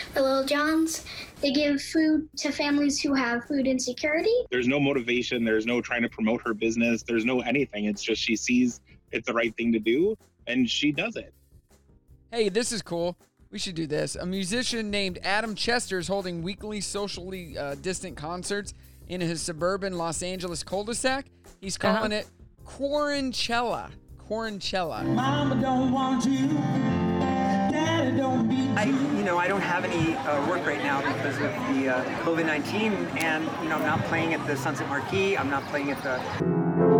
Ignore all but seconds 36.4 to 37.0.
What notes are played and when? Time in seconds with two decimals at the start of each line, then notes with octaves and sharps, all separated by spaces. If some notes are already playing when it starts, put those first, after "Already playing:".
Already playing: F2 C#3 E3 F#4
36.77 C#3 F3 A3 C4